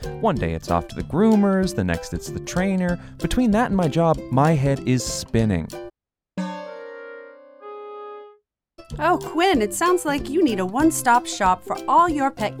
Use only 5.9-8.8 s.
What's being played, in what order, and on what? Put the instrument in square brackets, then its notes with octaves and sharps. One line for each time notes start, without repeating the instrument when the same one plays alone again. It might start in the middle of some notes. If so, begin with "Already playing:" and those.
[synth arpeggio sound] F#3 [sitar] C4 D4 C#5
[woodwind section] A#4
G#4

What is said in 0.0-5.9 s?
One day it's off to the groomers, the next it's the trainer. Between that and my job, my head is spinning.